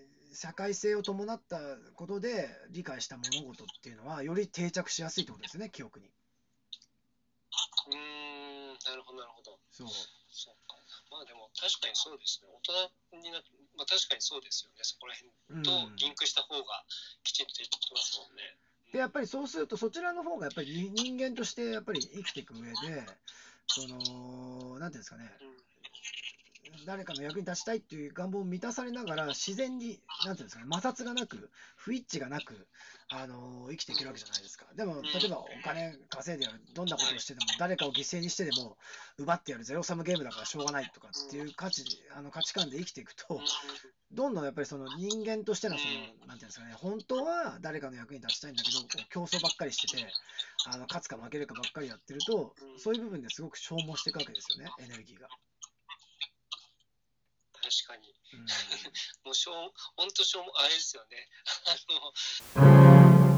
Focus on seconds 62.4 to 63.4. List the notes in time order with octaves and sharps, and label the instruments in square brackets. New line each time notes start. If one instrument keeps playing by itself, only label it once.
[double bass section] C#3 F3 G3 A3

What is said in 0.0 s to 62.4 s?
社会性を伴ったことで理解した物事っていうのは、より定着しやすいってことですね、記憶に。うーん、なるほどなるほど。そう。そうか。まあでも確かにそうですね。大人になってまあ確かにそうですよね。そこら辺とリンクした方がきちんとできますもんね、でやっぱりそうするとそちらの方がやっぱり人間としてやっぱり生きていく上でそのなんていうんですかね。誰かの役に立ちたいっていう願望を満たされながら、自然に、なんていうんですかね、摩擦がなく、不一致がなく、あのー生きていけるわけじゃないですか。でも、例えばお金稼いでやる、どんなことをしてでも、誰かを犠牲にしてでも、奪ってやるゼロサムゲームだからしょうがないとかっていう価値、あの価値観で生きていくと、どんどんやっぱりその人間としてのその、なんていうんですかね、本当は誰かの役に立ちたいんだけど、競争ばっかりしてて、あの勝つか負けるかばっかりやってると、そういう部分ですごく消耗していくわけですよね、エネルギーが。確かにうんもうしょう本当しょうもあれですよねあの